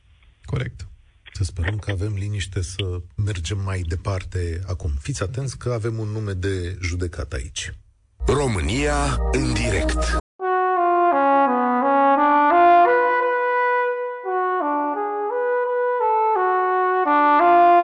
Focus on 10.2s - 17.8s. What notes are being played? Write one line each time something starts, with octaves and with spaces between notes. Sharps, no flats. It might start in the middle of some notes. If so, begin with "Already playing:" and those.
F#4
F4
C#4
B3
C#4
D4
F4
B4
B4
F#4
D4
G#4
B4
B4
A4
F#4
D4
F4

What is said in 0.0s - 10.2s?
Corect. Să sperăm că avem liniște să mergem mai departe acum. Fiți atenți că avem un nume de judecat aici. România în direct